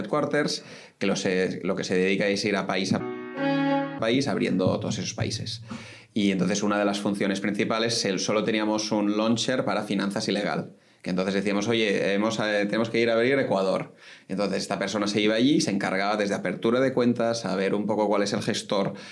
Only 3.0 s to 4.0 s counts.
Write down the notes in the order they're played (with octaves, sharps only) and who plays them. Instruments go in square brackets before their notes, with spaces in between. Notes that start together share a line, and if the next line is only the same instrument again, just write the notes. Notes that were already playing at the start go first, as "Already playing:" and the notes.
Already playing: [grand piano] B2 D#4
[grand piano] D#3 [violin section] C#4